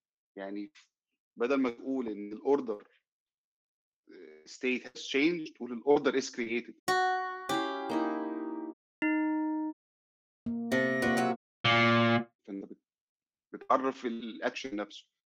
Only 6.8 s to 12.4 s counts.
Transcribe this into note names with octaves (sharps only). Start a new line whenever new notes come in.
F#4
C#4 E4 G4 F5
A#3 D#4 E4
D#4
A#3
C3 A4 A#6
A#3 D4 F4 F#4 B4
F#3 F#4 E5
A#2